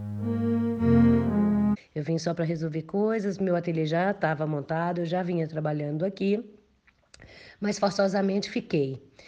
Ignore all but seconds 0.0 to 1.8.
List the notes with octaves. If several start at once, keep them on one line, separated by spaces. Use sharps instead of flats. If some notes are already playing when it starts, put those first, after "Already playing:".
Already playing: G#2
A#3
F2 C3 A#3
G#3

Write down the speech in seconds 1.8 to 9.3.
Eu vim só para resolver coisas, meu ateliê já estava montado, eu já vinha trabalhando aqui, mas forçosamente fiquei.